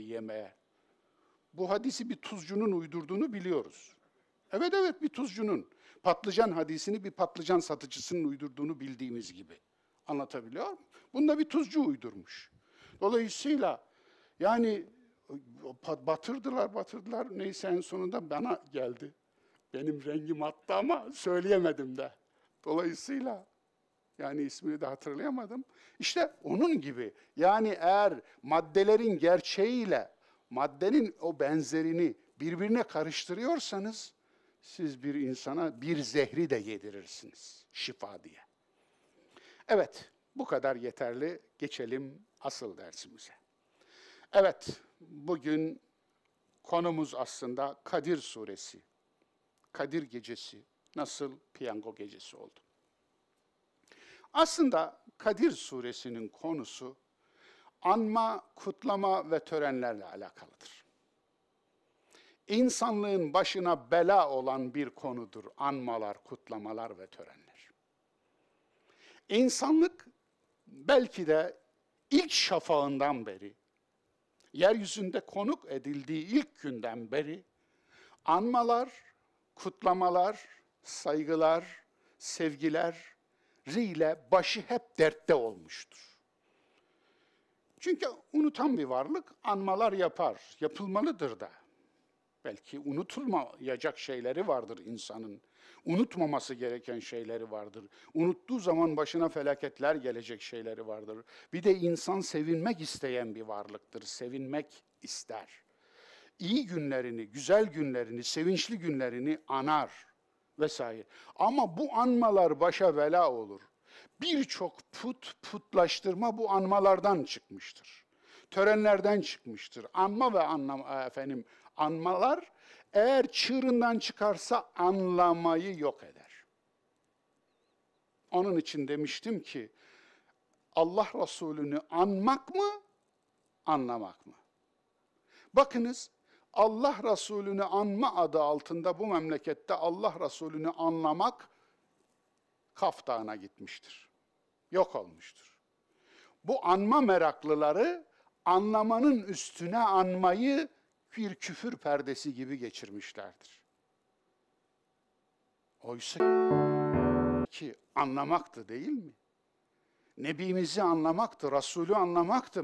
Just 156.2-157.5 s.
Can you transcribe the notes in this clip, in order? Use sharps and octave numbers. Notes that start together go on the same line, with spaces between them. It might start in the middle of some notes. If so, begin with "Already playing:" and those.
Already playing: A3 F#4
D3
E2